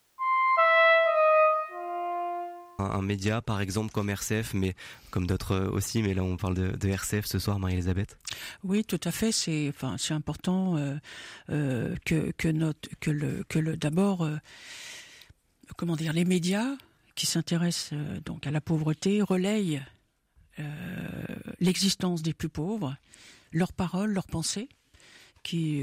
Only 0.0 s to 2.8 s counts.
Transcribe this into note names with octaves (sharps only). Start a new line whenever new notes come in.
C6
E5
D#5
F4